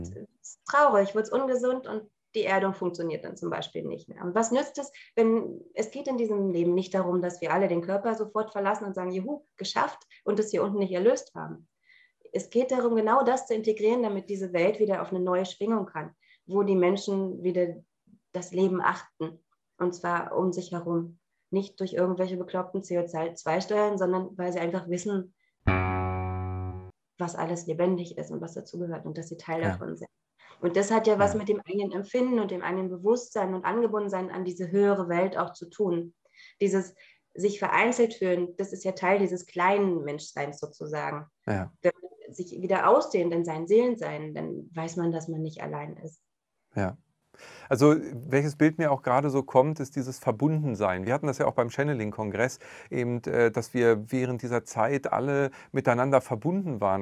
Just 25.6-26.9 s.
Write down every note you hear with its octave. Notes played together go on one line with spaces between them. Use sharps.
F#2